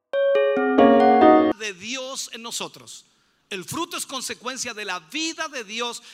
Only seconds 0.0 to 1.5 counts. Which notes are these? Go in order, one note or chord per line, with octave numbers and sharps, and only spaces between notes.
C#5
G#4
C4
A#3 C#4 G#4
F#5
D#4 F#4 D#5